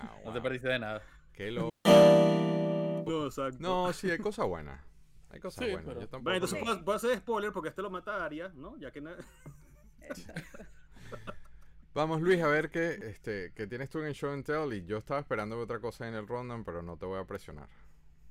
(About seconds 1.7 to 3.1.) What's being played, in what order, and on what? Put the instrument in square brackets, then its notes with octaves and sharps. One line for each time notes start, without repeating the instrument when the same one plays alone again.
[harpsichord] E3 G3 A#3 B3 D4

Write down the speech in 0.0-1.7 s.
No te perdiste de nada. Qué loco.